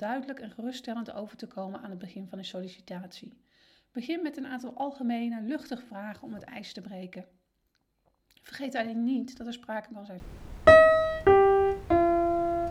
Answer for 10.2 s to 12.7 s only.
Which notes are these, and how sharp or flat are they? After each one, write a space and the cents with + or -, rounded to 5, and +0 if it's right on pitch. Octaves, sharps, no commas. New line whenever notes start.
D#5 +40
G4 +0
F4 -40